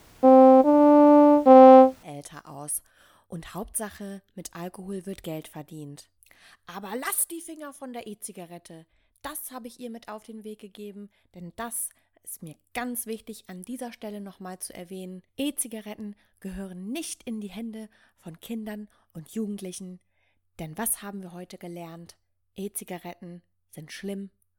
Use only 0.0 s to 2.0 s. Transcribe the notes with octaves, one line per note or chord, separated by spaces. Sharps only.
C4
D4
C4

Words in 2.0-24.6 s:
älter aus. Und Hauptsache, mit Alkohol wird Geld verdient. Aber lass die Finger von der E-Zigarette. Das habe ich ihr mit auf den Weg gegeben, denn das ist mir ganz wichtig an dieser Stelle nochmal zu erwähnen. E-Zigaretten gehören nicht in die Hände von Kindern und Jugendlichen. Denn was haben wir heute gelernt? E-Zigaretten sind schlimm